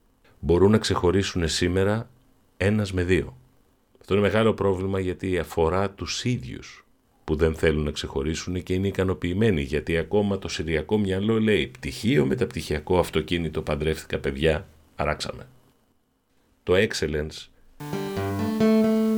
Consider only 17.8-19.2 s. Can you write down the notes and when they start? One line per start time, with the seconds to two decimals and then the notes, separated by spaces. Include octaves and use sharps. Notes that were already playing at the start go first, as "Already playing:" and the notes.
Already playing: D3
17.93 G3
18.17 G2
18.39 A3
18.60 A3
18.84 A3